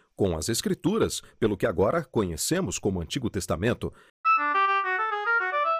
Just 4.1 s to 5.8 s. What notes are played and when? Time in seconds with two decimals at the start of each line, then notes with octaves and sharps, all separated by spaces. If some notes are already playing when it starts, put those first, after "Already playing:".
4.26 E6
4.39 D4
4.54 G4
4.67 G4
4.85 F#4
4.99 A4
5.11 G#4
5.27 A#4
5.40 F#4
5.53 D5
5.65 E5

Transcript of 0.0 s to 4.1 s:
Com as Escrituras, pelo que agora conhecemos como Antigo Testamento.